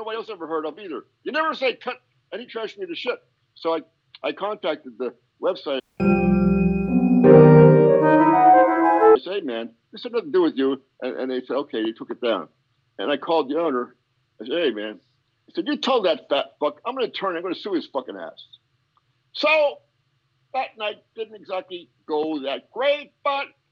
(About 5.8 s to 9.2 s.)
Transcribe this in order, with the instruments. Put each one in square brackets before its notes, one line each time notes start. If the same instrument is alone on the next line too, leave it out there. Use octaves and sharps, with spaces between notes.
[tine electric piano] C2 F3 [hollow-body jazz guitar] G3 [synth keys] D#7
[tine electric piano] F#3 B3 C4
[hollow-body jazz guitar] D#3 [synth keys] G4 C5 D5 [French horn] A#4
[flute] C#5
D#4
E4
F#5
C5
E4
G#5
A4